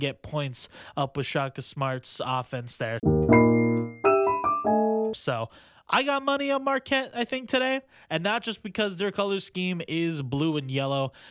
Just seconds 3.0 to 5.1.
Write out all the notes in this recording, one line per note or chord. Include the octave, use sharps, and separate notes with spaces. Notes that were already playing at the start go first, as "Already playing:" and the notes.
D#2 A#3
A#2 D#4 A#4 D#5 B5 C7
G4 E5 E6 D#7 E7
B5
D6
A3 A4 D#5 G#5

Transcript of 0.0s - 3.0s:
get points up with Shaka Smart's offense there.